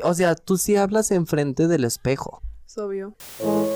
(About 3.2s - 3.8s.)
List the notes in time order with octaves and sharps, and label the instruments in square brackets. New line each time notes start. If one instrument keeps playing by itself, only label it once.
[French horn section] A2 E3 G#3 C#5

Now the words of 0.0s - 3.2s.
o sea, tú sí hablas enfrente del espejo. Es obvio.